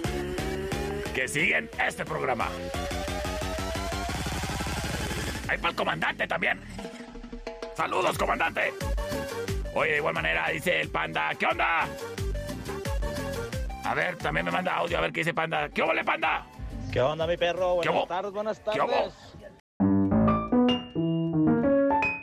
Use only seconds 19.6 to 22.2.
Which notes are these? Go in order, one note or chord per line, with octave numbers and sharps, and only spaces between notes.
G2
A1
D6
B3
F7
E3
D#3
A#3
C#4
A5
D#7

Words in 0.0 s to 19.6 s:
que siguen este programa. Hay para el comandante también. Saludos, comandante. Oye, de igual manera dice el panda, ¿qué onda? A ver, también me manda audio a ver qué dice panda. ¿Qué ole, panda? ¿Qué onda, mi perro? Buenas tardes, buenas tardes.